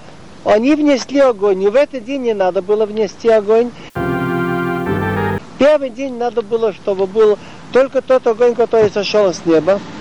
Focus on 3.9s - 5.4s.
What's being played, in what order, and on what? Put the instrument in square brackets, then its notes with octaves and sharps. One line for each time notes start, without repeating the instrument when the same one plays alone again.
[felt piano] C#2 C3 F3 [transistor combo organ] F4 G4
[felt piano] G1 G2 D#3 G3 [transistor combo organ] G4 A4
[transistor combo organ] G4 A4
G#4 A#4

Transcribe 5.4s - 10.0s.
Первый день надо было, чтобы был только тот огонь, который сошел с неба,